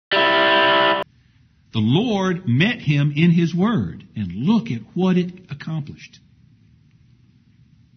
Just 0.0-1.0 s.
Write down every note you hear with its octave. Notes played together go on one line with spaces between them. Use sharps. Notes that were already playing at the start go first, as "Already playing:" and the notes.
G3 E4